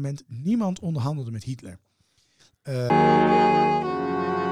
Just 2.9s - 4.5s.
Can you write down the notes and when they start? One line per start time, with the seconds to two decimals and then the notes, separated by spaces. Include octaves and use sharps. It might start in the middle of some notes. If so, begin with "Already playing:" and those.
Already playing: D#2 D#3 F#3 G#4
3.29 G#4
3.87 F#2 C#3 F3 F#4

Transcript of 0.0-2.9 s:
moment... niemand onderhandelde met Hitler. Eh,